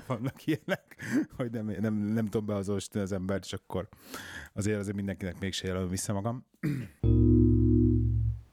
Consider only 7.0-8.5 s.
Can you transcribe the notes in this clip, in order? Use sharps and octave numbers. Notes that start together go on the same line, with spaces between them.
C2 A2 B3 D#4 F4